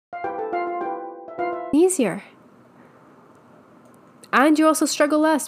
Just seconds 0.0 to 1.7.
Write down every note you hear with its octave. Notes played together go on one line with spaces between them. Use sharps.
F5
E4 G4 B4 G5
A4 A5
F4 F5
F4 F5
E4 G4 B4 G5
E5
E4 F4 B4 F5
E5